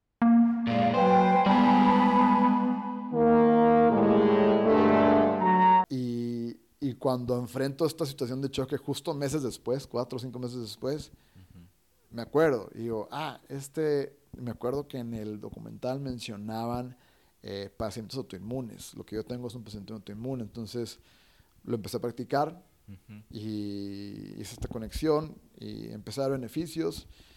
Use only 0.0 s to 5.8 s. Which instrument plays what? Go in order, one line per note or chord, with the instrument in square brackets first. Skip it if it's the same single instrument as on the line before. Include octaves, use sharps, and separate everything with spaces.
[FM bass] A#3
[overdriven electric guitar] A#2 G#3 [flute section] D5 F5
[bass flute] F#3 [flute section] B4 G5 G#5 [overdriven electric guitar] C5
[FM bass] G3 [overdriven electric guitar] G#3 F#5 [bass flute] B3 [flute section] G#5 A5 B5
[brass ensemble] D#3 A#3
A2 G3 G#3
G2 A#2 D3 G#3 A3
F#3 A#5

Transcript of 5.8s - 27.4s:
y, y cuando enfrento esta situación de choque justo meses después, cuatro o cinco meses después, me acuerdo, y digo, ah, este, me acuerdo que en el documental mencionaban eh, pacientes autoinmunes. Lo que yo tengo es un paciente autoinmune, entonces lo empecé a practicar y hice esta conexión y empecé a dar beneficios,